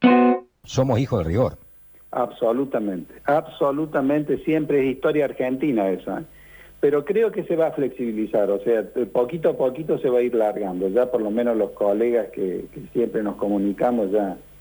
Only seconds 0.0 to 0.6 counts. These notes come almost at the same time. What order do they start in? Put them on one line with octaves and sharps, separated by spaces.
B3 C5 F#4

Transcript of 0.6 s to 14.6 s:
Somos hijos del rigor. Absolutamente, absolutamente, siempre es historia argentina esa. ¿Eh? pero creo que se va a flexibilizar, o sea, poquito a poquito se va a ir largando, ya por lo menos los colegas que, siempre nos comunicamos ya